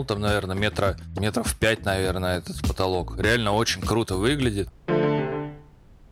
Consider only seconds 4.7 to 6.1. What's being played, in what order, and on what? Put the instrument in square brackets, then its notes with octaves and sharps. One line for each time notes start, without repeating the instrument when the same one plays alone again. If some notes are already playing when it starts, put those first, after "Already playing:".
[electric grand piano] D3 F3 [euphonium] A3
[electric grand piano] D3
C3
D3